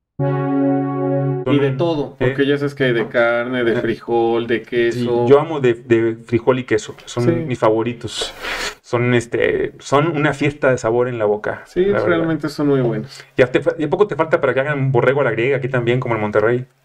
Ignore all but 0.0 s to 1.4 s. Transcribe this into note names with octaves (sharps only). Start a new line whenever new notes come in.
C#3 C#4 F#4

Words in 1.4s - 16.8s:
y de todo, porque ¿Eh? ya sabes que hay de carne, de frijol, de queso. yo amo de, frijol y queso, son mis favoritos son, este, son una fiesta de sabor en la boca. Sí, realmente son muy buenos. Ya, poco te falta para que hagan borrego a la griega aquí también, como en Monterrey.